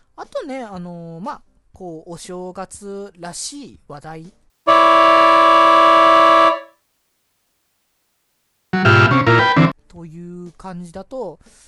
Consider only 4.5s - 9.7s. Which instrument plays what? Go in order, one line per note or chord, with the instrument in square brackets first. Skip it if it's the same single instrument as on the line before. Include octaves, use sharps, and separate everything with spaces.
[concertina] E4 C#5 D5
[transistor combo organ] F#3
G#2 B2 F4 G4 E5 F6
C3 C#4
A#2 E4 F4 A#4
B4 G5
D3 E3 C4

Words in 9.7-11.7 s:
という感じだと、